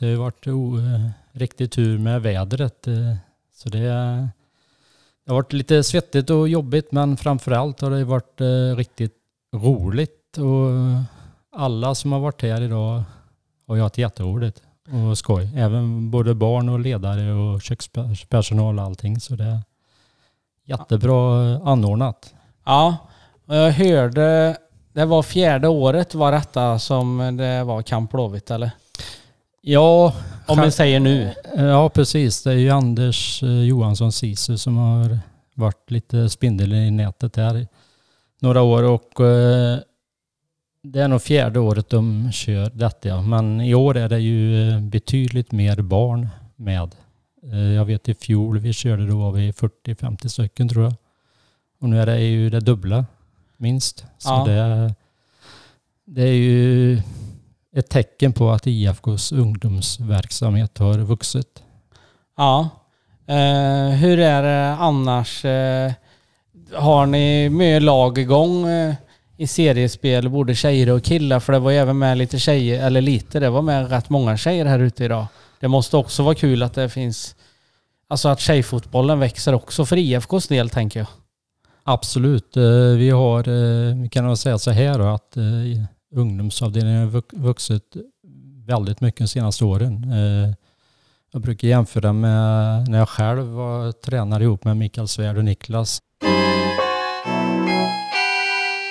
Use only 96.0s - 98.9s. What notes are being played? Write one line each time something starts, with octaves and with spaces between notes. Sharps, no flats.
F#2 G3 D#4 C5 G#5 B5 A6
F#4 C5 C6 C#6
B2 F#3 E4 A4
G#5 C7
G4 F#5 B5